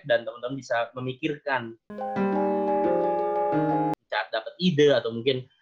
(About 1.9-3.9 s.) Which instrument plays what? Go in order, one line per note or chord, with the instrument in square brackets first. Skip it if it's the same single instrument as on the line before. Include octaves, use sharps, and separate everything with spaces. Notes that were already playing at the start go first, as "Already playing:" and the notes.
Already playing: [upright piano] G#3
[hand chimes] C5 G5
[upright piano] G3 [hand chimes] A#3
[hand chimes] D#4 G4 D5 G#5
A#3
D#4 G4 D5 G#5
[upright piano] F3 [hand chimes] G#4
[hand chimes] D5 G#5
G#4
D5 G#5
[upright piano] D#3 [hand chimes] D4
[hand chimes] G#4 C5 F5 G#5